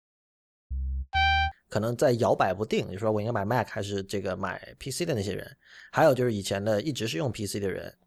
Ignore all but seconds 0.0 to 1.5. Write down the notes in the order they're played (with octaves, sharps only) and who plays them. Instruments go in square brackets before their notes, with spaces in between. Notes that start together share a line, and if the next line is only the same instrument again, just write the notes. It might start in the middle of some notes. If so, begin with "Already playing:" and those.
[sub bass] C2
[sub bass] D#2 [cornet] G5